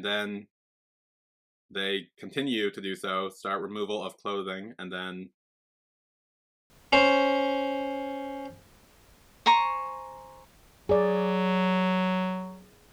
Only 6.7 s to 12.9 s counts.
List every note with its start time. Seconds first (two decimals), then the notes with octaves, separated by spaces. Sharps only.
6.93 C#4 C5
9.46 C5 G#5 A#5 C#6
10.89 F#3 G#4 D5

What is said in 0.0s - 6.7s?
then they continue to do so, start removal of clothing, and then